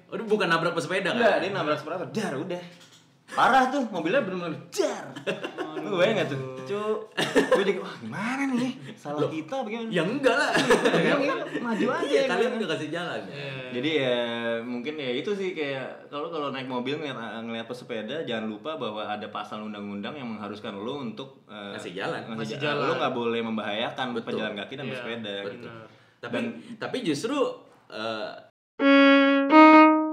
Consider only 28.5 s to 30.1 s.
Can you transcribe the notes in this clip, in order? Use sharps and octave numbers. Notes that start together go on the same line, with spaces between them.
C#4
D#4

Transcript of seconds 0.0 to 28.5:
Oh, itu bukan nabrak pesepeda kan? Enggak, dia nabrak separator. Dar udah. Parah tuh, mobilnya bener-bener jar. Lu bayang gak tuh? Cu, gue jadi, wah gimana nih? Salah kita bagaimana? Ya enggak lah. Iya, maju aja. Iya, kalian udah kasih jalan. Jadi ya mungkin ya itu sih kayak kalau kalau naik mobil ngeliat, ngeliat pesepeda jangan lupa bahwa ada pasal undang-undang yang mengharuskan lo untuk eh, Ngasih jalan. Ngasih jalan. jalan. Lo nggak boleh membahayakan Betul. pejalan kaki dan Iya, bersepeda betul. gitu. Tapi tapi justru eh,